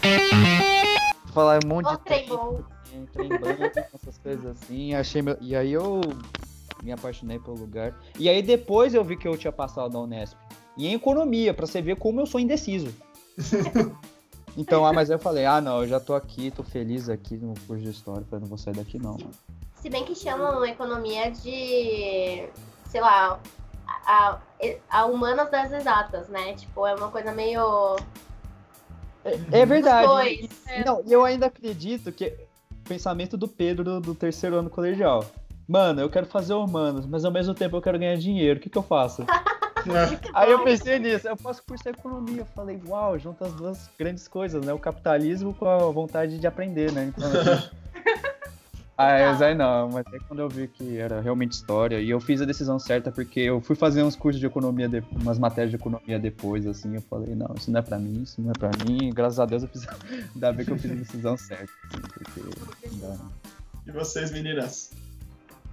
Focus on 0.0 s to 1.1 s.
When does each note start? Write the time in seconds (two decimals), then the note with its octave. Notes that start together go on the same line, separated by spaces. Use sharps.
0.04 G3
0.18 G4
0.32 G#2
0.44 F3
0.60 G4
0.84 G#4
0.97 G#5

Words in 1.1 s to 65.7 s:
Falar um monte o de trem. bom. Trem bom, essas coisas assim. Achei meu... E aí eu me apaixonei pelo lugar. E aí depois eu vi que eu tinha passado na Unesp. E em economia, pra você ver como eu sou indeciso. então, ah, mas eu falei, ah, não, eu já tô aqui, tô feliz aqui no curso de história, eu não vou sair daqui não. Se bem que chamam economia de, sei lá, a, a humanas das exatas, né? Tipo, é uma coisa meio. É, é verdade. Dois. E, não, eu ainda acredito que o pensamento do Pedro do, do terceiro ano colegial. Mano, eu quero fazer humanos, mas ao mesmo tempo eu quero ganhar dinheiro. O que, que eu faço? Aí eu pensei nisso, eu faço curso de economia. Eu falei, uau, junta as duas grandes coisas, né? O capitalismo com a vontade de aprender, né? Então, ah, mas aí não, mas aí quando eu vi que era realmente história, e eu fiz a decisão certa, porque eu fui fazer uns cursos de economia, de, umas matérias de economia depois, assim, eu falei, não, isso não é pra mim, isso não é pra mim, e graças a Deus eu fiz, ainda bem que eu fiz a decisão certa, assim, porque. E vocês, meninas?